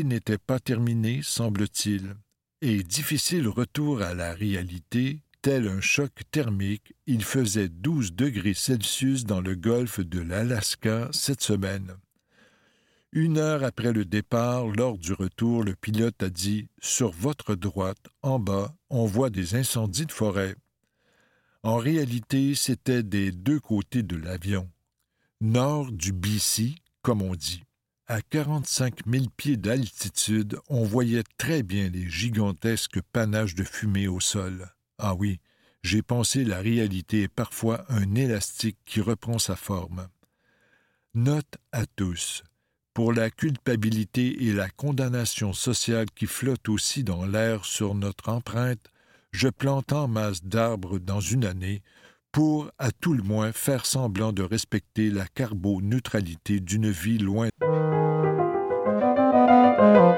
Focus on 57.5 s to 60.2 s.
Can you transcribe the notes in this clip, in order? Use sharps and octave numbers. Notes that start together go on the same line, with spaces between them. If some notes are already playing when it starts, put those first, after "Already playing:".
D#3 B4
G#4
G4
F4
G4
B4
G#3 C5
B3 D5
C4 D5
B3 D#5
B3 F5
D5
G#3 C5
F3 B4